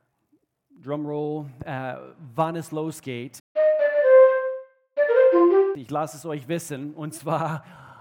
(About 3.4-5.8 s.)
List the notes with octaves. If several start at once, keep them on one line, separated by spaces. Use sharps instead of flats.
D#5
D5
D5
C5
D5
A#4
C5
F4
G4